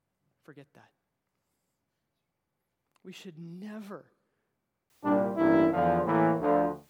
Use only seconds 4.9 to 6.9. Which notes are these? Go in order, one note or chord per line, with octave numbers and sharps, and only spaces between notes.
C2 A#2 G3 D4
A1 G2 E3 A#3 E4
E2 D3 F3
A2 E3 A#3
D2 D3 F3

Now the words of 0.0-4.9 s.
forget that. We should never